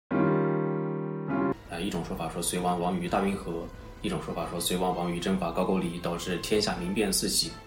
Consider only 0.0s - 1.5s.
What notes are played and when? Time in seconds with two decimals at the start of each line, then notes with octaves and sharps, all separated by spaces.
0.11 D#3 G3 C#4 F4
1.28 C#3 G3 C#4 F4